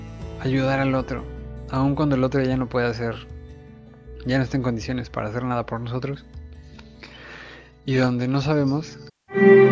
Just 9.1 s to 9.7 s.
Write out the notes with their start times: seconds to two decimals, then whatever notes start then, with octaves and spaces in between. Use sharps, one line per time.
9.32 C3 F3 G3 A3 G4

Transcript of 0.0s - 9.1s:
ayudar al otro, aun cuando el otro ya no puede hacer, ya no está en condiciones para hacer nada por nosotros. Y donde no sabemos